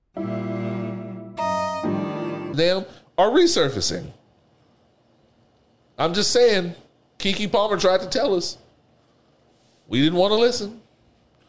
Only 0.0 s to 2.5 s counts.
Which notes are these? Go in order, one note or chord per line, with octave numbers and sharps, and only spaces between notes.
A#2 G3 E4
F#2 D#5 E5 A#5
A2 D#3 F3 G3 D4 D5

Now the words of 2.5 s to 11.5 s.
damn are resurfacing. I'm just saying, Keke Palmer tried to tell us. We didn't want to listen.